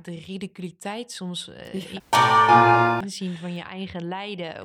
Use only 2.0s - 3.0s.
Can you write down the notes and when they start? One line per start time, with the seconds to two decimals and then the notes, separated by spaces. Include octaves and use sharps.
2.13 A2 D5 G5 A5 A#5 D6
2.49 A#2 F4 G#5